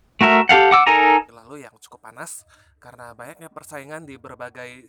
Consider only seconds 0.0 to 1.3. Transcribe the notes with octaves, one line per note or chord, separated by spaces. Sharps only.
A3 F#4 A#4 E5
G4 A4 F5 F#5
F#5 D6 E6
D#4 A4 A#4 G#5 A#5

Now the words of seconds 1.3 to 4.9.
lalu yang cukup panas karena banyaknya persaingan di berbagai